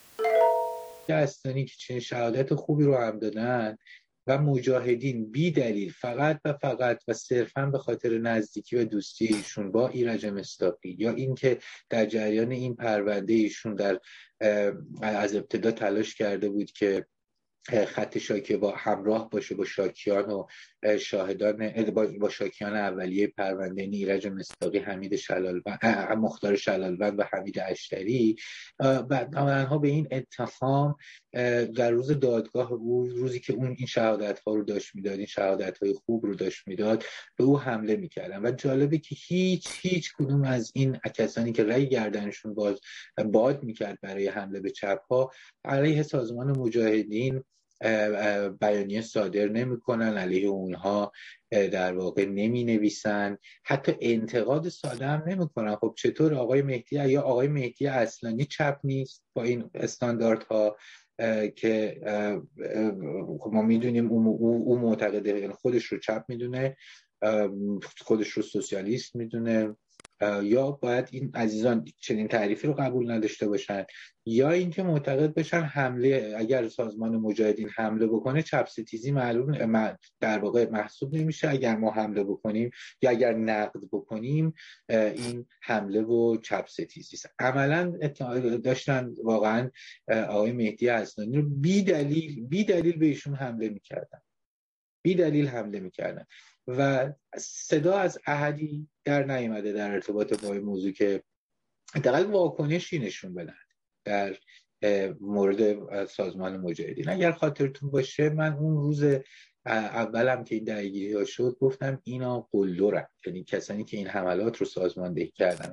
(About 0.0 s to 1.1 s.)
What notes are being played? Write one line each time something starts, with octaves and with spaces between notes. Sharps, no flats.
A4
F5
E5
B4
A#5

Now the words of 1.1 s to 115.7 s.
هستانی که چنین شهادت خوبی رو هم دادن و مجاهدین بی دلیل فقط و فقط و صرفا به خاطر نزدیکی و دوستی ایشون با ایرج مستاقی یا اینکه در جریان این پرونده ایشون در از ابتدا تلاش کرده بود که خط شاکی با همراه باشه با شاکیان و شاهدان با شاکیان اولیه پرونده نیرج مستاقی حمید شلالوند مختار شلالوند و حمید اشتری. و آنها به این اتهام در روز دادگاه او روزی که اون این شهادت ها رو داشت می‌داد این شهادت های خوب رو داشت می‌داد به او حمله می‌کردن. و جالبه که هیچ هیچ کدوم از این کسانی که رأی گردنشون باز باد می‌کرد برای حمله به چپ ها علیه سازمان مجاهدین بیانیه صادر نمی‌کنن علیه اونها در واقع نمی نویسن حتی انتقاد ساده هم نمی‌کنن. خب چطور آقای مهدی یا آقای مهدی اصلانی چپ نیست با این استانداردها؟ که خب ما می‌دونیم او, معتقده یعنی خودش رو چپ می‌دونه خودش رو سوسیالیست می‌دونه. یا باید این عزیزان چنین تعریفی رو قبول نداشته باشن یا اینکه معتقد بشن حمله اگر سازمان مجاهدین حمله بکنه چپ ستیزی معلوم در واقع محسوب نمیشه اگر ما حمله بکنیم یا اگر نقد بکنیم این حمله و چپ ستیزی است. عملا داشتن واقعا آقای مهدی اسنانی رو بی دلیل بی دلیل به ایشون حمله می‌کردن. بی دلیل حمله می‌کردن. و صدا از احدی در نیامده در ارتباط با این موضوع که حداقل واکنشی نشون بدن در مورد سازمان مجاهدین. اگر خاطرتون باشه من اون روز اولم که این درگیری ها شد گفتم اینا قلدرن. یعنی کسانی که این حملات رو سازماندهی کردن